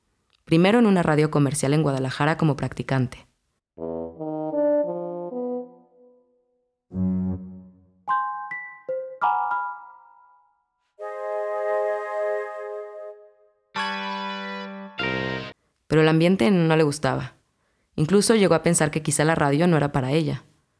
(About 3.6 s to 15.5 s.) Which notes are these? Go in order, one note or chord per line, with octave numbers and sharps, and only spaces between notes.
E2
D#3
D4
F3
B3
F#2
G#5 C6 G6
B6
C5
F#5 G#5 A#5 B5 D6 F6
B5 F6
G#4 C5 D#5
G3 B4 A5 B5 C#6 G#6
C2 D#4 A#4 C5 F5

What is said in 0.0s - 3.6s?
Primero en una radio comercial en Guadalajara como practicante.